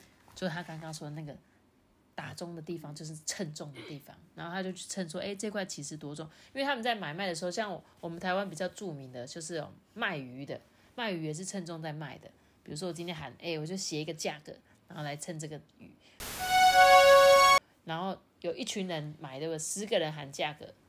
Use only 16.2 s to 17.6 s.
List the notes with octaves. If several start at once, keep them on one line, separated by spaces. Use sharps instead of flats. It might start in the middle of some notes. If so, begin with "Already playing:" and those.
F#5
C#5
C#6